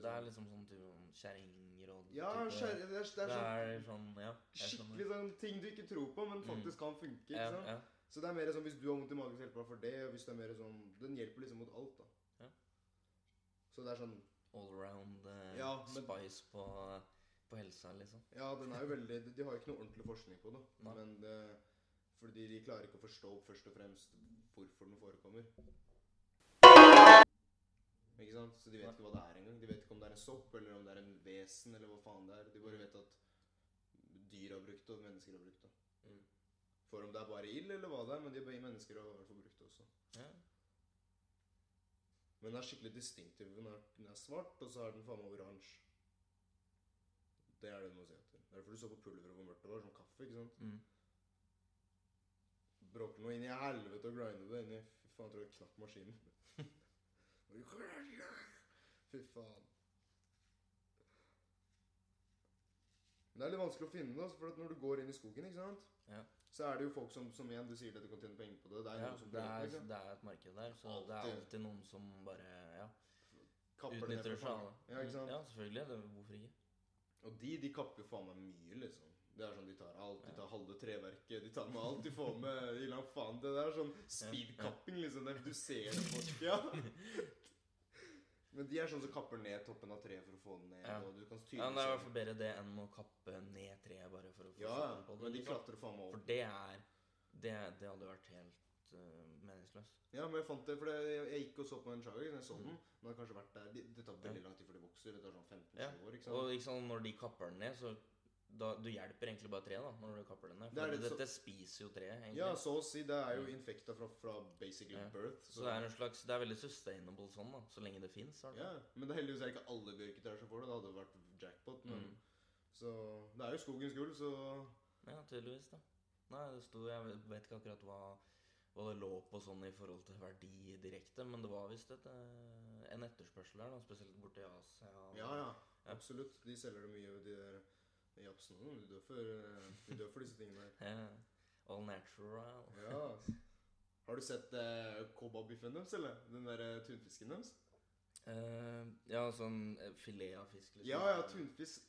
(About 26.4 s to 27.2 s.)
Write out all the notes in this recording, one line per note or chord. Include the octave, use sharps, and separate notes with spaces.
F4 F#4 B4
D#4 F#4 G#4
D3 G#4
A3 A4